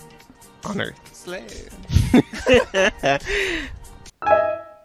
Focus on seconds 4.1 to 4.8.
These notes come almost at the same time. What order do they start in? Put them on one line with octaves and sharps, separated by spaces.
E6 G#5 E5 D#5